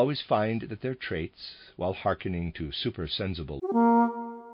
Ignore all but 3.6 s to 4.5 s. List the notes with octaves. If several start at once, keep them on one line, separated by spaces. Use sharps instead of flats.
F#4
G4
A#3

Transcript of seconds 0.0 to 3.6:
always find that their traits, while hearkening to supersensible